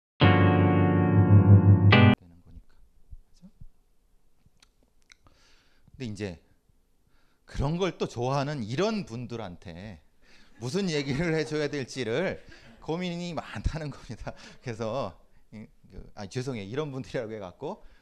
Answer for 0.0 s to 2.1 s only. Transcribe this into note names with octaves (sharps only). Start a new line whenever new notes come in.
G2 D3 F3 A#3 C#4 F#4
G#2
G2
G#2
G2
G2
B2 G#3 B3 D4 G4